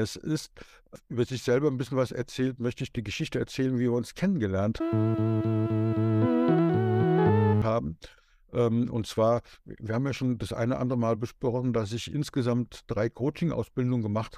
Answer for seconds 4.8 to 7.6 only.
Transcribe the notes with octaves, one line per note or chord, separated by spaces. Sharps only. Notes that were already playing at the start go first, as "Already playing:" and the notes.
Already playing: E4
A2
A2
A2
A2
A2
B3
E3 F#4
E4
A2 F#4
E3
G#4
G#2 A4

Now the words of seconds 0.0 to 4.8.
es ist, über sich selber ein bisschen was erzählt, möchte ich die Geschichte erzählen, wie wir uns kennengelernt